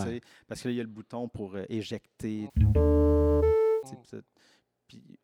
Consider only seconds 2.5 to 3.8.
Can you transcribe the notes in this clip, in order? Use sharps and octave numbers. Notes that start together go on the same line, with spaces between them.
D2 G#2
D#2 D3 D4
A4